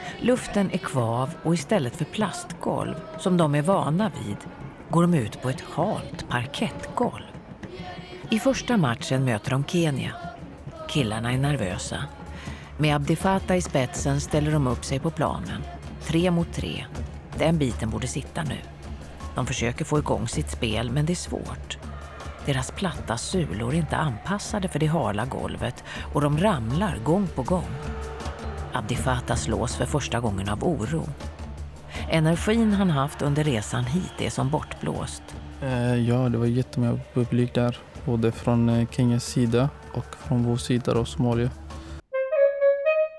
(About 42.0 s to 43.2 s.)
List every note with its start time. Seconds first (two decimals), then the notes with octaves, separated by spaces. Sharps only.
42.14 C5
42.32 D#5
42.36 C#5
42.61 C#5
42.85 D#5